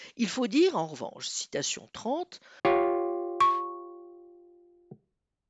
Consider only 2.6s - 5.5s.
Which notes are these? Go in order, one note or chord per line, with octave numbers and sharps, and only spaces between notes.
F4 G4 C#5
C#6